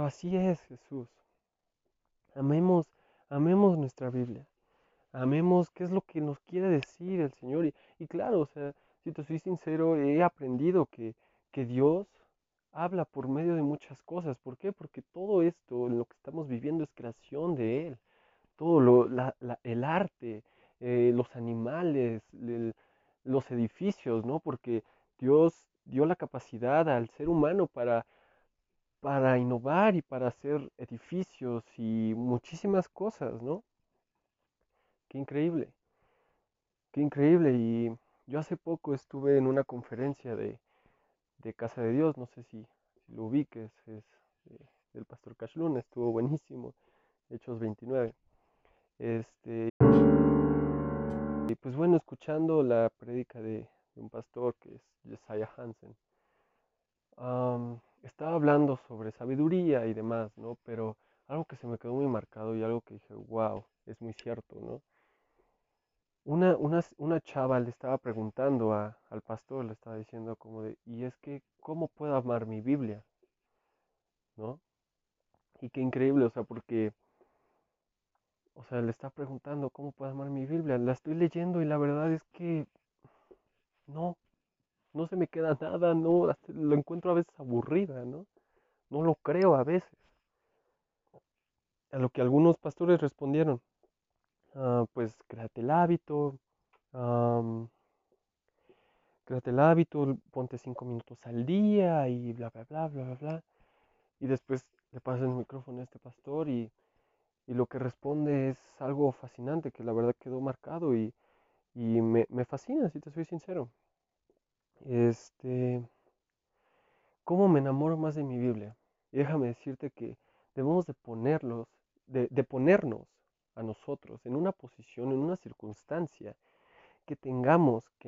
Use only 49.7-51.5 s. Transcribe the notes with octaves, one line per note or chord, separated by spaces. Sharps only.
D2 D3 G3 A#3 C#4